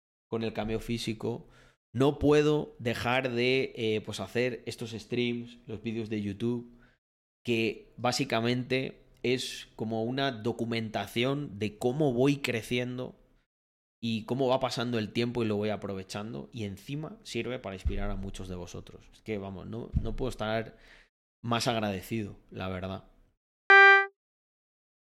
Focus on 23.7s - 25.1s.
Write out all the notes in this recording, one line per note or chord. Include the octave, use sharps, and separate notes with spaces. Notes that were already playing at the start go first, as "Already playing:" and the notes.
Already playing: G4